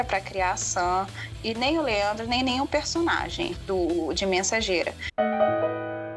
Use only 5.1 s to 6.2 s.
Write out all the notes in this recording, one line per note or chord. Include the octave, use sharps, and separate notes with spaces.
A3 D#5 F#5
G5
D#5 F#5
A2
B4 D#5